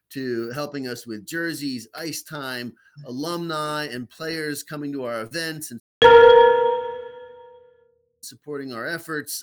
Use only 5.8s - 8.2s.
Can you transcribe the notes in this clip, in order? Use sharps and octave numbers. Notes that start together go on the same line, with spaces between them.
A#4 B4 A#5 F6